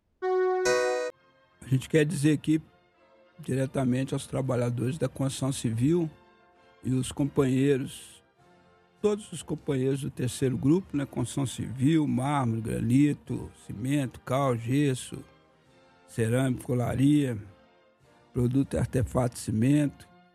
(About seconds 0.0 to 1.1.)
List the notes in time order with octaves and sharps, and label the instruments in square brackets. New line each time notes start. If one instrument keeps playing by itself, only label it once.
[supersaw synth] F#4
[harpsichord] D#4 B4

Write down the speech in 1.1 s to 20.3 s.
a gente quer dizer aqui diretamente aos trabalhadores da construção civil e os companheiros, todos os companheiros do terceiro grupo, né, construção civil, mármore, granito, cimento, cal, gesso, cerâmica, colaria, produto artefato cimento,